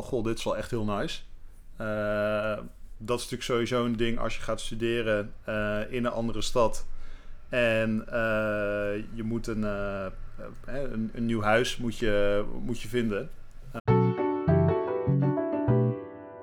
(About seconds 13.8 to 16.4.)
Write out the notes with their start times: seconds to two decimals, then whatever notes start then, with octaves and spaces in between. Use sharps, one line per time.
13.88 B2 F#3 C#4 F#4 A4
14.18 D4 F#4
14.47 F#2 C#3 E3 E4 G4
14.68 F#4 A4
14.87 G4 B4
15.07 C#3 F#3 C#4
15.22 D4 F#4
15.37 E4
15.53 D4
15.68 B2 A3 D4 G4 B4